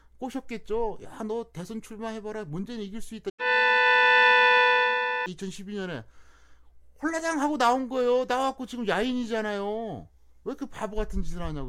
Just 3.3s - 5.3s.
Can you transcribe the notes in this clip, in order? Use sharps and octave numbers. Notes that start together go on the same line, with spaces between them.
B4 A5